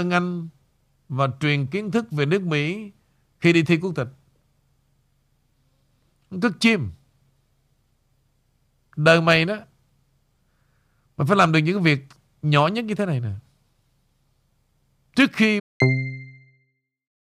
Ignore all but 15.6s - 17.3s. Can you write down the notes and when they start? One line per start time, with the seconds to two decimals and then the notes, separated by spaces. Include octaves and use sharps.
15.80 C3 C7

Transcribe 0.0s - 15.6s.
ơn anh và truyền kiến thức về nước Mỹ khi đi thi quốc tịch. Cất chim. Đời mày đó, mày phải làm được những việc nhỏ nhất như thế này nè. Trước khi